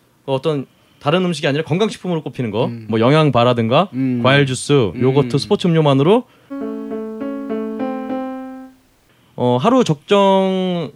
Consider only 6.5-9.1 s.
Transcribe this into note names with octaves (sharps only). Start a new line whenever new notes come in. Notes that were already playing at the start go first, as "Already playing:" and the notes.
Already playing: C#4
A3
A3
C#4
A3
C4
C4